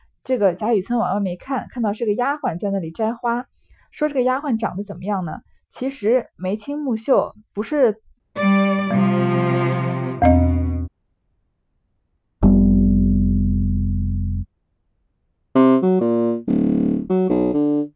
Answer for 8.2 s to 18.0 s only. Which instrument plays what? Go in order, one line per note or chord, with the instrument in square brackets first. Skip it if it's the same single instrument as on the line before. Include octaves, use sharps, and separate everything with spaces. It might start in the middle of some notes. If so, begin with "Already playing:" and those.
[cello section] G3 D5
[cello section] C3 F3 [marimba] G3
[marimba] E2 C4 D#5 [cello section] B2
[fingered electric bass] F1 G3 B3
[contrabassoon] C3
F#3
A#2
D1
F#3
B1
D3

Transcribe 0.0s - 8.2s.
这个贾雨村往外面一看，看到是个丫鬟在那里摘花。说这个丫鬟长得怎么样呢？其实眉清目秀，不是